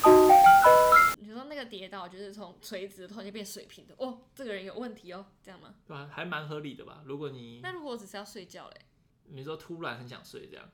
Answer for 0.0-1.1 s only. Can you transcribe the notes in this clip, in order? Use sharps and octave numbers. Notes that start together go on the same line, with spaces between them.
D#4 F#4 D#5 A5 D#6
F5 G5
G5 F6
B4 D#5 B5 E6 F#6
E6 F6 C7